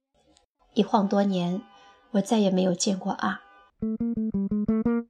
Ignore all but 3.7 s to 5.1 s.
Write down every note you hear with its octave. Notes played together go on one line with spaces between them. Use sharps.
A3
A#3
A3
G3
G#3
A3
A#3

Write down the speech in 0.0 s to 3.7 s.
一晃多年，我再也没有见过啊，